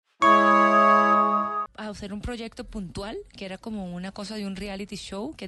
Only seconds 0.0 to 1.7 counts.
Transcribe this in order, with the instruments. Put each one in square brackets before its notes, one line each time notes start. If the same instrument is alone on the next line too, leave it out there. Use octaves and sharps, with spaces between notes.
[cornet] G#3 [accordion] E4 C#5 [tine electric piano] C#6 [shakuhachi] D#6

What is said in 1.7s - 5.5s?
a hacer un proyecto puntual, que era como una cosa de un reality show, que